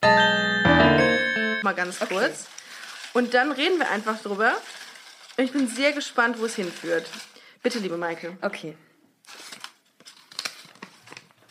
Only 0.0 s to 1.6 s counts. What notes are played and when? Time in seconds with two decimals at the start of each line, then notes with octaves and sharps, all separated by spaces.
0.03 B1 G#3 D#5 A5 A6
0.17 G6 G7
0.65 E2 D4
0.80 D3 A#3 D#4 E4
0.98 C5 G#6 C#7
1.36 A3